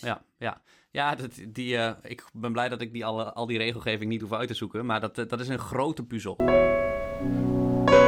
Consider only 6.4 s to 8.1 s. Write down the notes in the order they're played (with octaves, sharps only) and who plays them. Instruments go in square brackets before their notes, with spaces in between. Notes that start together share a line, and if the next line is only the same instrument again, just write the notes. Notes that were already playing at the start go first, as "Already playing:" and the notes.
Already playing: [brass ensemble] E2 B2 B3 F#4 [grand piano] E5
[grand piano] C#5
[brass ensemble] B2 F#3 C#4
[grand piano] C#5
B4